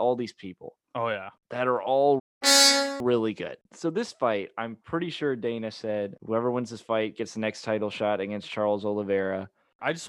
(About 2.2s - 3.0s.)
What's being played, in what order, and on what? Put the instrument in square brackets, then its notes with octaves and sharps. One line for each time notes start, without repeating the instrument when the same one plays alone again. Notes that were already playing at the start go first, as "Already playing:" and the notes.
[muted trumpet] B3 [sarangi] C#4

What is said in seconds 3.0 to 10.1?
really good. So this fight, I'm pretty sure Dana said whoever wins this fight gets the next title shot against Charles Oliveira. I just